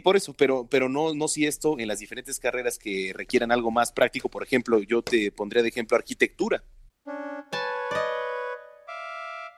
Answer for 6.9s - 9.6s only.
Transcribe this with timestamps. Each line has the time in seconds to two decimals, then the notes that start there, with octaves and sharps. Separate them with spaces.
7.07 C#4 D4
7.53 B4 C#5 G#5 A5
7.91 D5 D#5
8.88 E5 F5 D6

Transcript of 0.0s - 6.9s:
por eso, pero, pero no, no si esto en las diferentes carreras que requieran algo más práctico, por ejemplo, yo te pondría de ejemplo arquitectura,